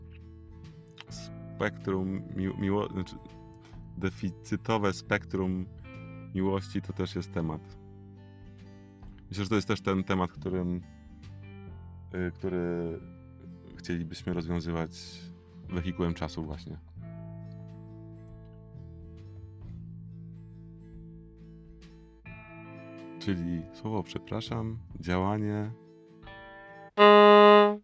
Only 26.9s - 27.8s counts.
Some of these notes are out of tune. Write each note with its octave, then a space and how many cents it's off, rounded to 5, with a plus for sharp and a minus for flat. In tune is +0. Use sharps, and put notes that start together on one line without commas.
G#3 -5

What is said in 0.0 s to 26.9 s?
spektrum mi, miło, znaczy deficytowe spektrum miłości to też jest temat. Myślę, że to jest też ten temat, którym, y, który chcielibyśmy rozwiązywać wehikułem czasu właśnie. Czyli słowo przepraszam, działanie,